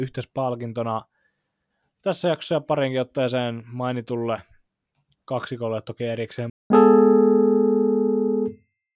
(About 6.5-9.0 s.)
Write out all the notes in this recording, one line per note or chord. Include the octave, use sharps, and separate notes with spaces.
G#3 B3 G#4 A4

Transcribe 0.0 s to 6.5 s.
yhteispalkintona. Tässä jaksossa parinkin otteeseen mainitulle kaksikolle toki erikseen